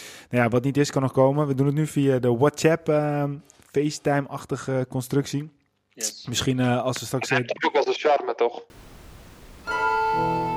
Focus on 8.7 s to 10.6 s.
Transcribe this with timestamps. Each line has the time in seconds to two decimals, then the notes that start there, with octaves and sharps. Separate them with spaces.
9.67 A4 B5 F6
10.13 B2 E3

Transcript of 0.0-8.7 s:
Nou ja, wat niet is, kan nog komen. We doen het nu via de WhatsApp ehm, FaceTime-achtige constructie. Yes. Misschien uh, als we straks... Dat heeft ook wel de charme, toch?